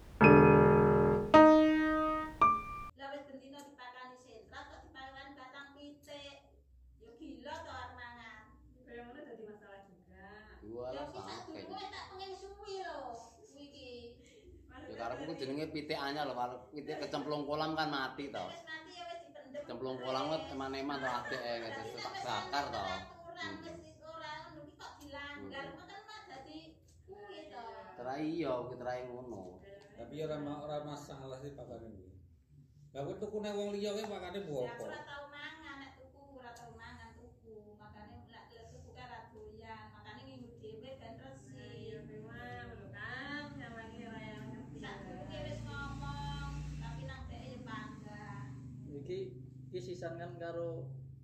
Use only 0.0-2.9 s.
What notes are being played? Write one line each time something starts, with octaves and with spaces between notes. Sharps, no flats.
E1 D3 D#7
D#4 A#5
D6